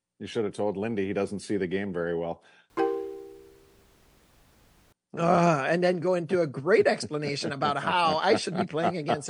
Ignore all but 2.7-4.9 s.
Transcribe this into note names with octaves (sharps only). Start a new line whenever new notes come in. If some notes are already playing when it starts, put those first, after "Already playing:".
E4 G4 A#4 G5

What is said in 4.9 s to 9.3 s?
Uh, and then go into a great explanation about how I should be playing against